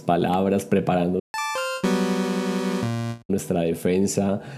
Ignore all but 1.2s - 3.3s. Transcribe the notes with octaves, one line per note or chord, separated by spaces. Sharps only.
A5 D6
C5 F6
F#3 G3 B3
A#2